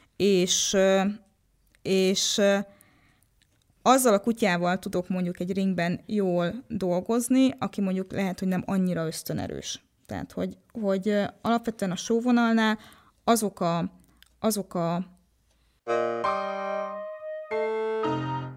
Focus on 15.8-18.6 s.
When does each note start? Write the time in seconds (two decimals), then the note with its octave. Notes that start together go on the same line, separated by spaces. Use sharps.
15.88 A#2 D#5
16.24 G3 C6 D6 D#6
17.51 A3 C7
18.03 F1 D#4 A#5 D#6